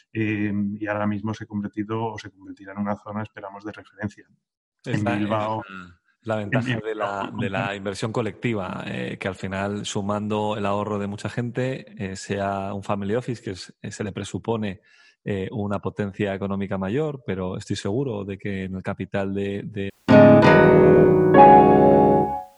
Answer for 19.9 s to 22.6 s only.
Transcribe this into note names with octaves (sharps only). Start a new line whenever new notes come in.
F2 A2 D3 G#3
E1 G2 D#3 F#3
C#2 C#5 F#5 G#5